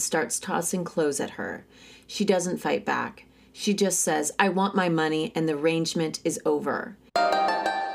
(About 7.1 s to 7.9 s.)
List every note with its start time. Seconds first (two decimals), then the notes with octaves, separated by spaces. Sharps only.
7.16 G3 C4 D#4 F5
7.32 G5
7.48 A5
7.66 G5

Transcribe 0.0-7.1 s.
starts tossing clothes at her. She doesn't fight back. She just says, I want my money and the arrangement is over.